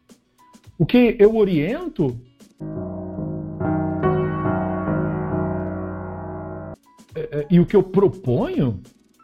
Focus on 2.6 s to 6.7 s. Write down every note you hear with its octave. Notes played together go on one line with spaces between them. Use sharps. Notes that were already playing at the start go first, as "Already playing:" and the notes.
Already playing: G#1 D#4
F#2 D#3
G#1
F#2 D#3
G#1 F#4
F#2 D#3
G#1
F#2 D#3